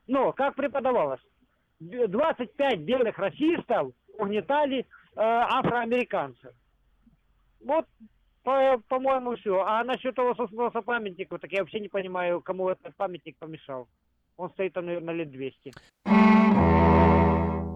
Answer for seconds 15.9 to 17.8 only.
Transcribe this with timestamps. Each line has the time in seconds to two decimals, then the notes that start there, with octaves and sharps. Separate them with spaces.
16.07 G3 A3
16.56 E2 G3